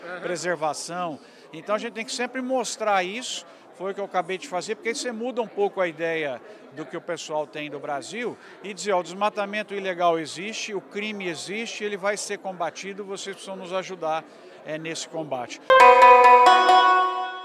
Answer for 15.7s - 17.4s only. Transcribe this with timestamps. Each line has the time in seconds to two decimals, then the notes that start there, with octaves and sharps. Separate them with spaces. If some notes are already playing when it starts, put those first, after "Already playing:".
Already playing: C5
15.80 B3
16.02 B3
16.24 B3
16.46 F#4
16.69 F#4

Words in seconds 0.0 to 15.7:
Uhum. Preservação. Então a gente tem que sempre mostrar isso foi o que eu acabei de fazer, porque aí você muda um pouco a ideia do que o pessoal tem do Brasil e dizer, ó, o desmatamento ilegal existe, o crime existe, ele vai ser combatido, vocês precisam nos ajudar é, nesse combate.